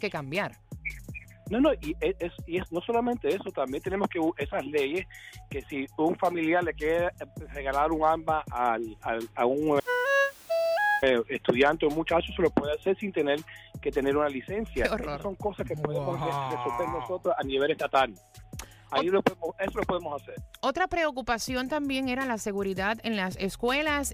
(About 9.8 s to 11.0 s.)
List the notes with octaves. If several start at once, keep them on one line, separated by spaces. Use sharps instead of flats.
B4
C#5
E5
G#5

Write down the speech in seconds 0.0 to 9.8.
que cambiar. No, no, y es, y es no solamente eso, también tenemos que esas leyes que si un familiar le quiere regalar un arma al, a un